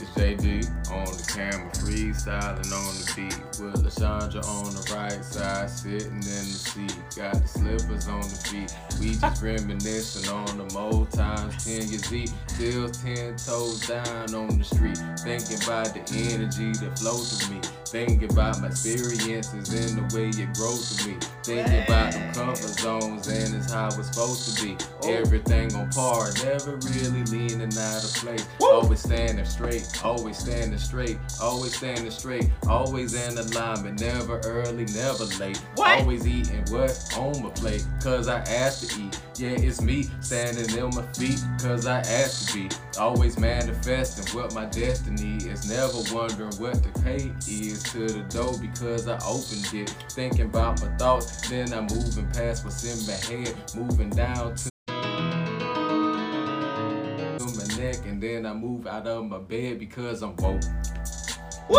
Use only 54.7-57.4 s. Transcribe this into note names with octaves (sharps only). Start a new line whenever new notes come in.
B2 E4
G#3 E4
E2
E2
A3
E3 B3
A3 D#4
A3 D#4
A3
A3 E4 F#4
C#3 D#4
C#3 E4
F#3 D#4
A2
A2
F#3
D#3 C#4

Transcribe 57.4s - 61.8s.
my neck, and then I move out of my bed because I'm woke. Woo!